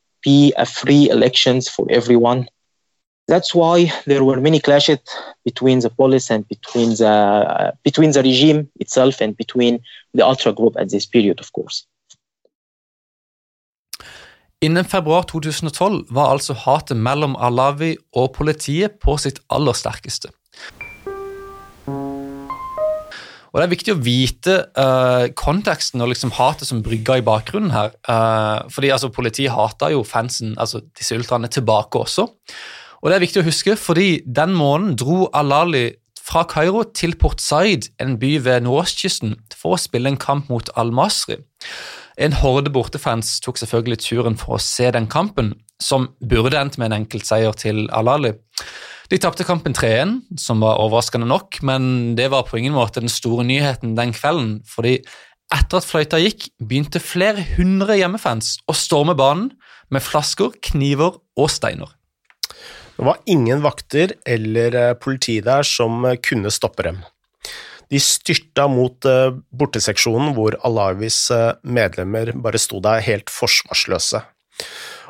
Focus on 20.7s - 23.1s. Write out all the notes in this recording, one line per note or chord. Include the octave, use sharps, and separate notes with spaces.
D7
G4
C#3
C6
D#5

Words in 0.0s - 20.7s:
be a free elections for everyone that's why there were many clashes between the police and between the uh, between the regime itself and between the ultra group at this period, of course. Innen februar 2012 var altså hatet mellom Alawi og politiet på sitt aller sterkeste.